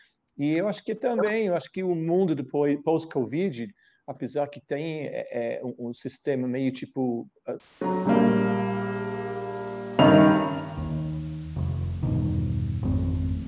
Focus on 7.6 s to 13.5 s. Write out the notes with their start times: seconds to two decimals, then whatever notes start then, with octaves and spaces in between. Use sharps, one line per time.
7.81 F#3 A#5
8.05 A#1 G3 A#3
9.99 G2 D#3 C#4 E5 A#5 F7
10.77 D#2
11.56 F1
12.03 E1 G2 B2 D#3
12.83 G#1 F2 A3 C4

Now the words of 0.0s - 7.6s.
E eu acho que também, eu acho que o mundo depois, pós-Covid, apesar que tem é, é um, um, sistema meio tipo,